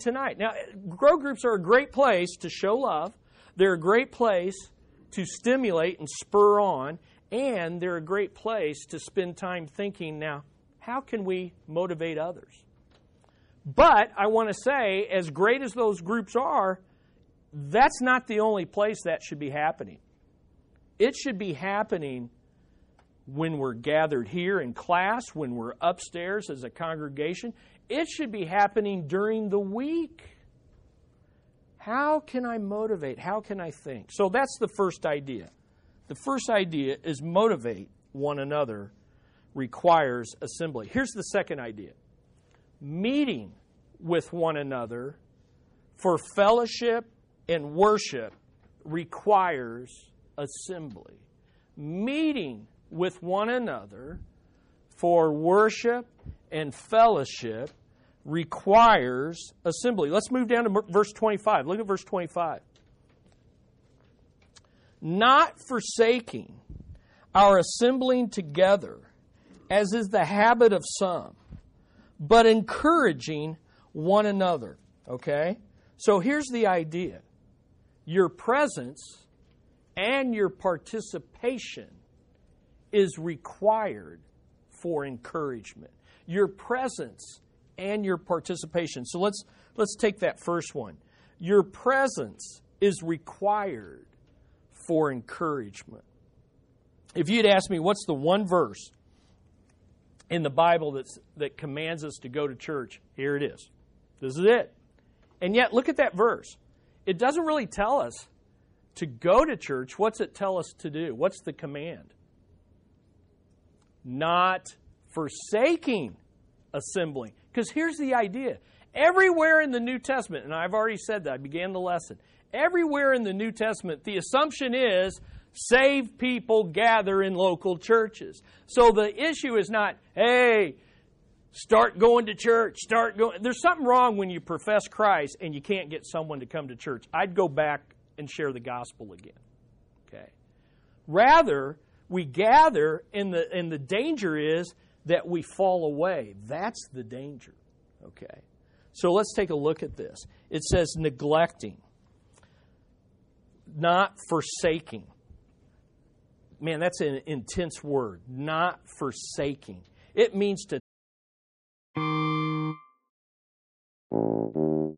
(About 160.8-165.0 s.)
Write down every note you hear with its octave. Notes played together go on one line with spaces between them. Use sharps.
D#3 C6 D6
A1
D#2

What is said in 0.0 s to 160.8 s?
tonight. Now, grow groups are a great place to show love. They're a great place to stimulate and spur on, and they're a great place to spend time thinking. Now, how can we motivate others? But I want to say, as great as those groups are, that's not the only place that should be happening. It should be happening when we're gathered here in class, when we're upstairs as a congregation. It should be happening during the week. How can I motivate? How can I think? So that's the first idea. The first idea is motivate one another requires assembly. Here's the second idea meeting with one another for fellowship and worship requires assembly. Meeting with one another for worship and fellowship requires assembly. Let's move down to verse 25. Look at verse 25. Not forsaking our assembling together, as is the habit of some, but encouraging one another. Okay? So here's the idea your presence and your participation is required for encouragement. Your presence and your participation. So let's let's take that first one. Your presence is required for encouragement. If you'd ask me what's the one verse in the Bible that's, that commands us to go to church, here it is. This is it. And yet, look at that verse. It doesn't really tell us to go to church. What's it tell us to do? What's the command? not forsaking assembling. Because here's the idea everywhere in the New Testament, and I've already said that, I began the lesson. Everywhere in the New Testament, the assumption is saved people gather in local churches. So the issue is not, hey, start going to church, start going. There's something wrong when you profess Christ and you can't get someone to come to church. I'd go back and share the gospel again. Okay. Rather, we gather, and the, and the danger is that we fall away. That's the danger. Okay? So let's take a look at this. It says neglecting, not forsaking. Man, that's an intense word. Not forsaking. It means to